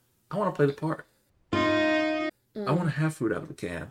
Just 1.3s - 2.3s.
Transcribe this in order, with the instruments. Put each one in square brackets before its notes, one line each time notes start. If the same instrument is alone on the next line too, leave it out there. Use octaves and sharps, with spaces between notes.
[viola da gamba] D#4 [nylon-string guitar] F4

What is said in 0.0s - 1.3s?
I want to play the part.